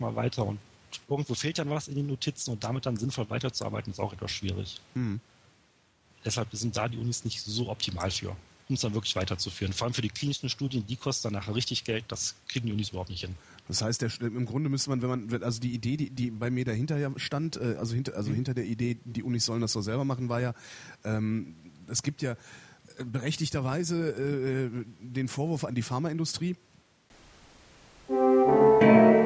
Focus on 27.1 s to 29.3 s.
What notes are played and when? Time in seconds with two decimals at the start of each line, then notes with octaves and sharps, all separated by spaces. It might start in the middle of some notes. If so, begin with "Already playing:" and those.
28.09 C4 G4
28.44 D2 C#3 A3
28.81 D#3 F#3 A3 A#3 D#4 E4